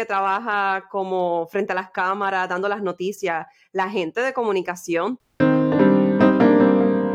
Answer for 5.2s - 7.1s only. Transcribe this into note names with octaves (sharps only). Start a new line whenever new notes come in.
D#3 C4
D4
G3 C4
G3 C4 D#4
A#3 D4
G3 C4
A#3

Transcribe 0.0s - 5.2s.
trabaja como frente a las cámaras, dando las noticias. La gente de comunicación